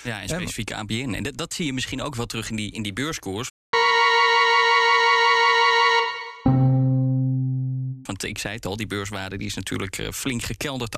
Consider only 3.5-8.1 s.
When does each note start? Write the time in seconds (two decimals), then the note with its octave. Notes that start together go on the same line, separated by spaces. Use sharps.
3.73 A#4 B5 C#6
6.46 C3 C4